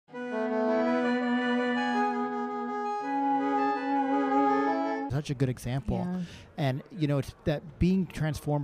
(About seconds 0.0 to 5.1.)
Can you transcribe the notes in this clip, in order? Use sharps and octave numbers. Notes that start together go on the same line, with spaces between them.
B3 B4
A3
A3
E4
B4
D5
D5
B4
D5
G#5
G#4
G#4
G#4
G#4
G#4
G#5
C#4 B4
B4
G#4
A5
C#4 B4
B4
G#4
G#4
A4
E4
A4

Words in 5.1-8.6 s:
such a good example. Yeah. And you know, it's that being transformed